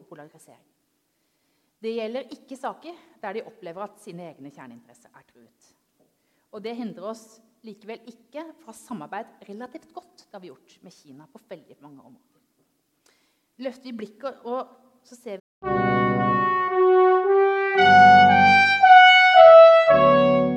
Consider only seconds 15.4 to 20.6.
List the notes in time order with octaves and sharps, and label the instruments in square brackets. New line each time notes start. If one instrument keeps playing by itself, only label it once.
[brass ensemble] C#2 B2 G3 F#4
F#4
F#4
G4
G2 D3 F#3 B3 D4 F#5
G5
F#5
E5
D2 D3 F#3 B3 C#5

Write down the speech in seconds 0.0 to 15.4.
og polarisering. Det gjelder ikke saker der de opplever at sine egne kjerneinteresser er truet. Og det hindrer oss likevel ikke fra samarbeid relativt godt det har vi gjort med Kina på veldig mange områder. Løfter vi blikket, og så ser